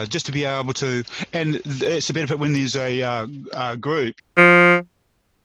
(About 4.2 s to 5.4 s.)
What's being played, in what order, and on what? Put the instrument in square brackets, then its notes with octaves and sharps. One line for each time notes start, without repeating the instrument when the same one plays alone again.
[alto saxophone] F3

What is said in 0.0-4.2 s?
Just to be able to, and it's a benefit when there's a, uh, uh group.